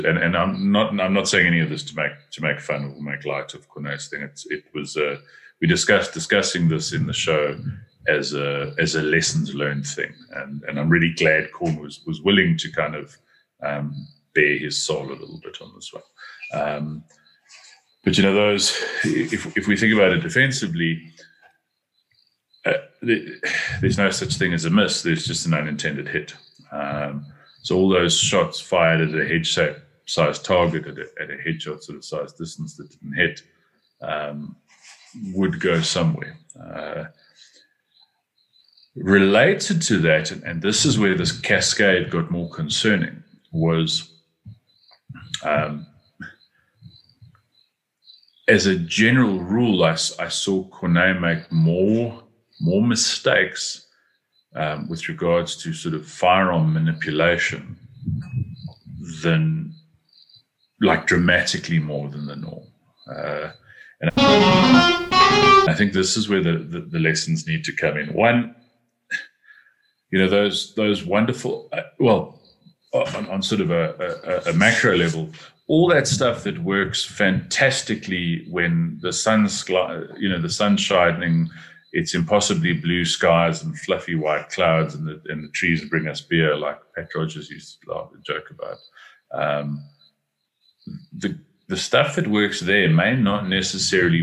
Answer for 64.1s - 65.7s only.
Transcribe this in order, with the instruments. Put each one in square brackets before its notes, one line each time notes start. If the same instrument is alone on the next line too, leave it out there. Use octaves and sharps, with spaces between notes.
[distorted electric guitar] C#4
G#3
F#3
F#3
C4
F4
F#4
G4
G#4
G4